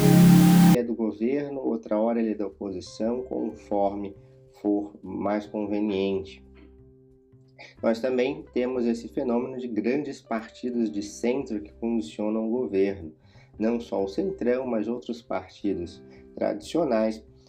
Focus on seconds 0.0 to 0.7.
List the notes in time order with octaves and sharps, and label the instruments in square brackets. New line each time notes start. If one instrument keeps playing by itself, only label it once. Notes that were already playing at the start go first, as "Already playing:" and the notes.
Already playing: [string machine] C#3 F3 G#3 D#4 G5
G5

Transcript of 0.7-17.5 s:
é do governo, outra hora ele é da oposição, conforme for mais conveniente. Nós também temos esse fenômeno de grandes partidos de centro que condicionam o governo, não só o Centrão, mas outros partidos tradicionais